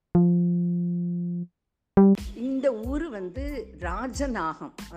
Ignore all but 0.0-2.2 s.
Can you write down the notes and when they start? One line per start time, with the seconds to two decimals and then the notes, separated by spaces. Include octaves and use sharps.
0.15 F3
1.97 G3